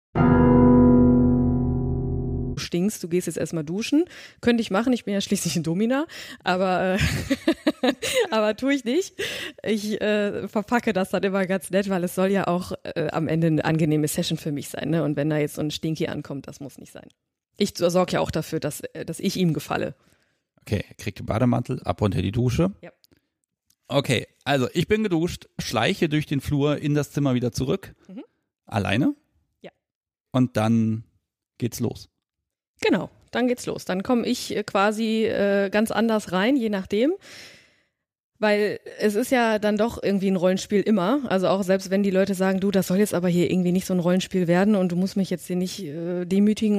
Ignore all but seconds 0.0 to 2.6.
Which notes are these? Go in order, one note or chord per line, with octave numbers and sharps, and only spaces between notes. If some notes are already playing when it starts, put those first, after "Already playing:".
D#1 E2 C3 B3 F5 G#5